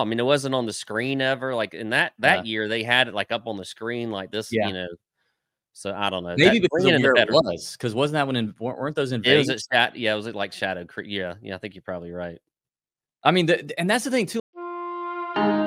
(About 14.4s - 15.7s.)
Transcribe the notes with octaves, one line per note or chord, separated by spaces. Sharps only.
F4
G#3 D#4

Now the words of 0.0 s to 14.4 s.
I mean, it wasn't on the screen ever. Like in that that year, they had it like up on the screen like this. Yeah. You know, so I don't know. Maybe That- because of the where it was, because wasn't that one in weren't those in It was Vegas? at yeah, it was at like Shadow Creek. Yeah, yeah, I think you're probably right. I mean, the, and that's the thing too.